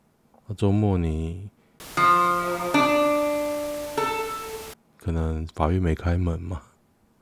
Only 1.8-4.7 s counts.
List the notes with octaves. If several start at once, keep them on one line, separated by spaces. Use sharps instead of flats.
F3
D4
A4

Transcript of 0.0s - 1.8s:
周末你。